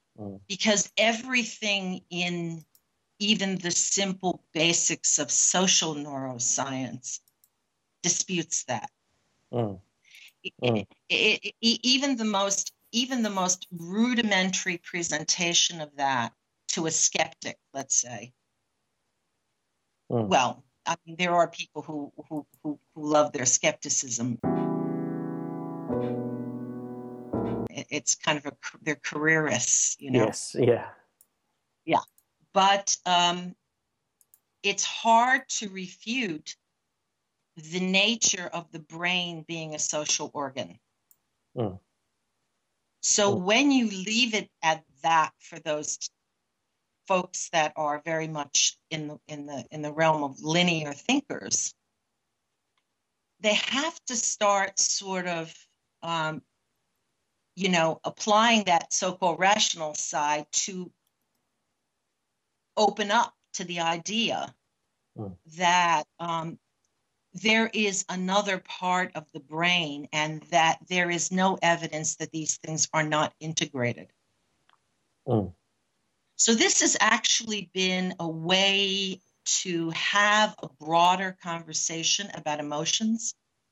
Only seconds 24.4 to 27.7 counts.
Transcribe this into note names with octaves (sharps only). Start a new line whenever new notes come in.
C#3 E3 G3 B3 F#4
B2 A#3 D4 F#4 B4
B1 A#2 G3 A#3 E4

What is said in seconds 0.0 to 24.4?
mm. because everything in even the simple basics of social neuroscience disputes that mm. It, it, it, even the most even the most rudimentary presentation of that to a skeptic, let's say. Mm. Well, I mean, there are people who, who, who, who love their skepticism.